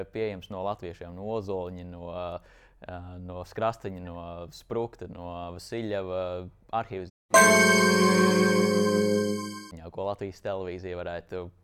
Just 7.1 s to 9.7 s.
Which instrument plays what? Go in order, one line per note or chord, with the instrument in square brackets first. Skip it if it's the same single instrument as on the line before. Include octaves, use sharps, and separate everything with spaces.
[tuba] G#2 [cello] F#3 [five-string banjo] A3 E5 [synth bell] C6 G6 C#7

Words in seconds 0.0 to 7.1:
pieejams no latviešiem, no Ozoliņa, no, no Skrastiņa, no Sprūkta, no Vasiljava arhīvu